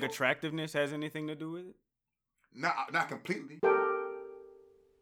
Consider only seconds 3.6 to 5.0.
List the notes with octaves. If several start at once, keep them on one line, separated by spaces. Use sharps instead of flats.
G4 A4 A#4 G5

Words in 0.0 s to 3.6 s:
before. attractiveness has anything to do with it? not not completely.